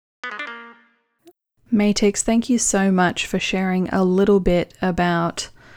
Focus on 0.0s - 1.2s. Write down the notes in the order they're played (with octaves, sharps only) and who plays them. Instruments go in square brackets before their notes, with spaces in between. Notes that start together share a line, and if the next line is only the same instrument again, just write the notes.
[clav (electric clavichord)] B3
G#3
D4
A#3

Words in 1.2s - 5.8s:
Matix, thank you so much for sharing a little bit about